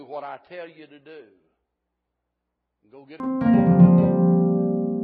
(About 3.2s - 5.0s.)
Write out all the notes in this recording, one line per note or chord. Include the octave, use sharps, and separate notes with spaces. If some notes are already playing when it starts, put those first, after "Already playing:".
Already playing: C4
A#3
G3
F3
F3
G3